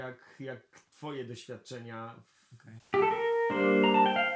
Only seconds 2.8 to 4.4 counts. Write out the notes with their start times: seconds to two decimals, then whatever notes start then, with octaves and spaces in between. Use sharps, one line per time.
2.94 G4
3.02 A4
3.11 A#4
3.50 G3 A#3 D4 C5
3.84 A#5
3.94 A5
4.06 G5
4.16 F5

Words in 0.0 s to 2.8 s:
jak, jak twoje doświadczenia w, Okej.